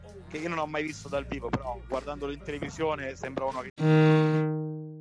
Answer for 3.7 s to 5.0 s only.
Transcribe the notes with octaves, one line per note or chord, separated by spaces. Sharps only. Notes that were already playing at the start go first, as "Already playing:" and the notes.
D#3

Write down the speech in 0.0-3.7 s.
che io non ho mai visto dal vivo, però guardandolo in televisione sembra uno che